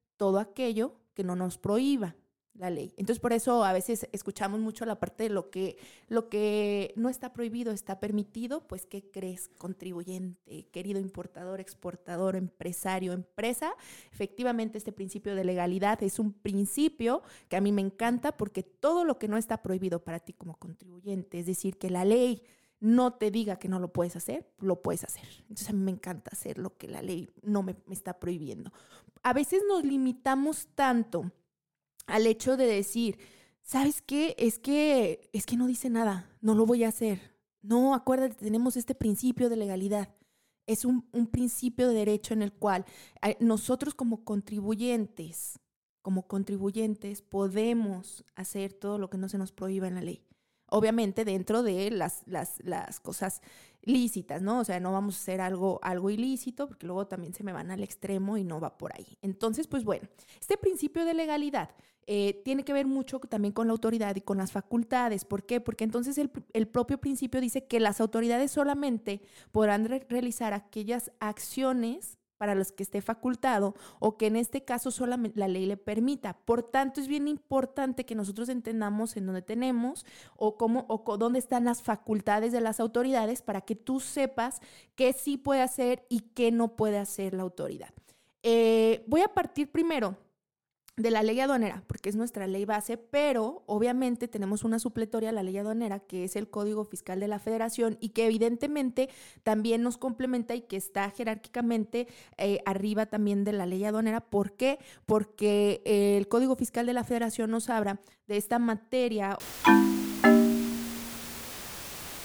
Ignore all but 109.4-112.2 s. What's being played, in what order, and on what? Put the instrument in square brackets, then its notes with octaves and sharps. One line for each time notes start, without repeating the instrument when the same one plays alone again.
[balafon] G#3 C4 E4 A5 B5
A#3 D4 G4 D#5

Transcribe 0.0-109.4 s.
todo aquello que no nos prohíba la ley. Entonces, por eso a veces escuchamos mucho la parte de lo que, lo que no está prohibido está permitido, pues, ¿qué crees, contribuyente, querido importador, exportador, empresario, empresa? Efectivamente, este principio de legalidad es un principio que a mí me encanta porque todo lo que no está prohibido para ti como contribuyente, es decir, que la ley no te diga que no lo puedes hacer, lo puedes hacer. Entonces a mí me encanta hacer lo que la ley no me, me está prohibiendo. A veces nos limitamos tanto al hecho de decir, ¿sabes qué? Es que es que no dice nada, no lo voy a hacer. No, acuérdate, tenemos este principio de legalidad. Es un, un principio de derecho en el cual eh, nosotros como contribuyentes, como contribuyentes, podemos hacer todo lo que no se nos prohíba en la ley obviamente dentro de las, las, las, cosas lícitas, ¿no? O sea, no vamos a hacer algo, algo ilícito, porque luego también se me van al extremo y no va por ahí. Entonces, pues bueno, este principio de legalidad eh, tiene que ver mucho también con la autoridad y con las facultades. ¿Por qué? Porque entonces el, el propio principio dice que las autoridades solamente podrán realizar aquellas acciones para los que esté facultado o que en este caso solamente la ley le permita. Por tanto, es bien importante que nosotros entendamos en dónde tenemos o cómo o dónde están las facultades de las autoridades para que tú sepas qué sí puede hacer y qué no puede hacer la autoridad. Eh, voy a partir primero de la ley aduanera, porque es nuestra ley base, pero obviamente tenemos una supletoria a la ley aduanera, que es el Código Fiscal de la Federación, y que evidentemente también nos complementa y que está jerárquicamente eh, arriba también de la ley aduanera. ¿Por qué? Porque eh, el Código Fiscal de la Federación nos habla de esta materia